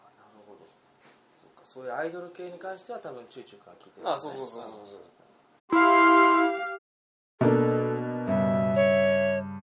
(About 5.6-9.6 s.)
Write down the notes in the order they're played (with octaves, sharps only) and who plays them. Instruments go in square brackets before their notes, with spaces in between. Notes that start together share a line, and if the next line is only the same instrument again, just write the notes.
[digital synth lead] E4 [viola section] G4 F5 [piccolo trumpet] C6
[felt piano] B2 A#3 D4 [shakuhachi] A4
[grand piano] G2 C#3 [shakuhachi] E5
[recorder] C#5